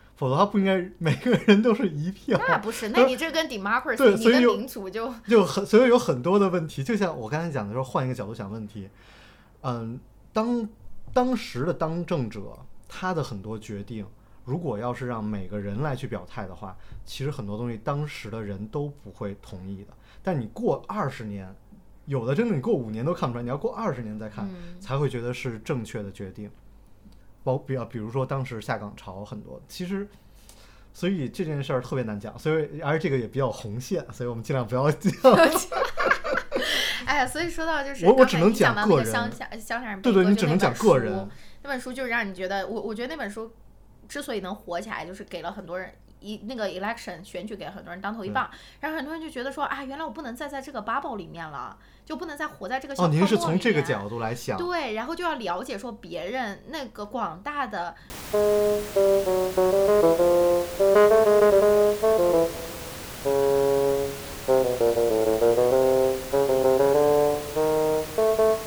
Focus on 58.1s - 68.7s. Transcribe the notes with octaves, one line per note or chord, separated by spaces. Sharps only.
G#3
G3
F#3
F#3
G3
G#3
E3
F3
G3
G#3
A3
G#3
G#3
G3
G#3
A3
F3
E3
C#3
C3
B2
A#2
A#2
A2
A2
A#2
B2
C3
C#3
C3
C3
C#3
D3
D#3
A3
A3